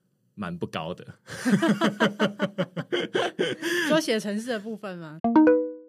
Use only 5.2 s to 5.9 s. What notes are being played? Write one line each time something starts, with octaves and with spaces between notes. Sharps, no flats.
A#3
D#4
B4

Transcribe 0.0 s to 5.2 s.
蛮不高的，说写程式的部分吗？